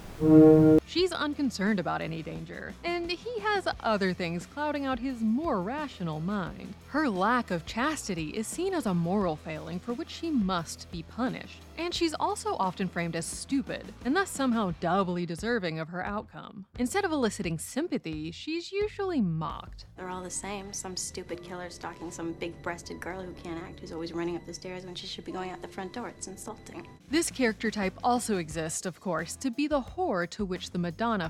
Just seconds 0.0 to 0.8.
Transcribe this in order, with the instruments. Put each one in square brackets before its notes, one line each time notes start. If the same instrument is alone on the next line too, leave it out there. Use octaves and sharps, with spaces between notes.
[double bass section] D#3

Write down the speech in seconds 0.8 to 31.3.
She's unconcerned about any danger, and he has other things clouding out his more rational mind. Her lack of chastity is seen as a moral failing for which she must be punished. And she's also often framed as stupid, and thus somehow doubly deserving of her outcome. Instead of eliciting sympathy, she's usually mocked. They're all the same. Some stupid killer stalking some big breasted girl who can't act, who's always running up the stairs when she should be going out the front door. It's insulting. This character type also exists, of course, to be the whore to which the Madonna